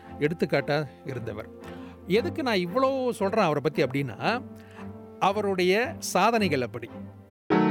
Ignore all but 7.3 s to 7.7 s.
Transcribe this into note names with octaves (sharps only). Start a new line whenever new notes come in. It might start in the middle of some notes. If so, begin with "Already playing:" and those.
D#3 F#3 A3